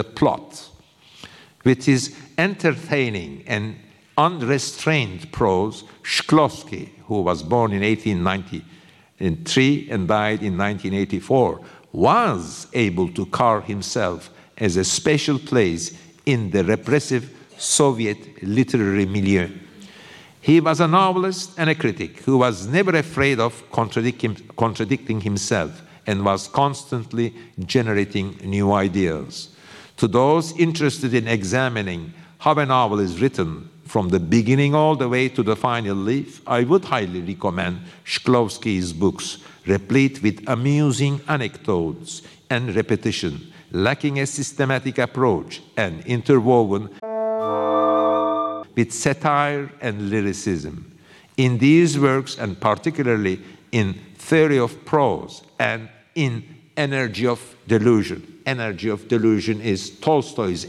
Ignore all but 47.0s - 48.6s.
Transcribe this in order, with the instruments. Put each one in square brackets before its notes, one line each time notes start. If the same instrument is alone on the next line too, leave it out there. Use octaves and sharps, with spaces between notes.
[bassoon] A3
[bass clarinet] G#2 [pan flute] D6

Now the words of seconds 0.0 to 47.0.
plot. With his entertaining and unrestrained prose, Shklovsky, who was born in 1893 and died in 1984, was able to carve himself as a special place in the repressive Soviet literary milieu. He was a novelist and a critic who was never afraid of contradicting himself and was constantly generating new ideas. To those interested in examining how a novel is written from the beginning all the way to the final leaf, I would highly recommend Shklovsky's books, replete with amusing anecdotes and repetition, lacking a systematic approach and interwoven